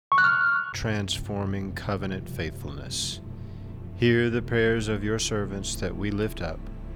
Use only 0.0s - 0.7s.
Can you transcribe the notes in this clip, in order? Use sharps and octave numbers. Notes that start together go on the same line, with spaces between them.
C#6
F#6
F6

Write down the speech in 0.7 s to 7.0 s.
transforming covenant faithfulness. Hear the prayers of your servants that we lift up